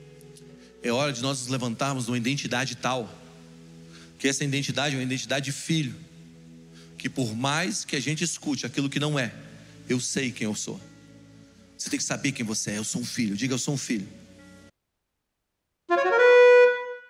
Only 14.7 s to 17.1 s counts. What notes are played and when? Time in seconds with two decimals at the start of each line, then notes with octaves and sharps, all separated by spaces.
15.90 F4
15.97 C#5
16.04 F#4
16.11 A#4
16.18 B4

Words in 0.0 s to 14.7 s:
É hora de nós nos levantarmos numa identidade tal, que essa identidade é uma identidade de filho, que por mais que a gente escute aquilo que não é, eu sei quem eu sou. Você tem que saber quem você é. Eu sou um filho. Diga, eu sou um filho.